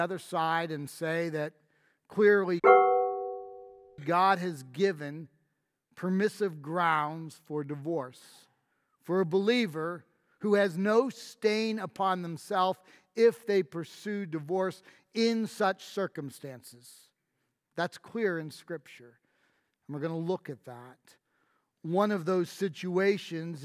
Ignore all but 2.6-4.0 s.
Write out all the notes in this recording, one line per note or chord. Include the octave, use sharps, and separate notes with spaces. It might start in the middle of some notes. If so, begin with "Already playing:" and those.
G4 A#4 B4 F#5 C#6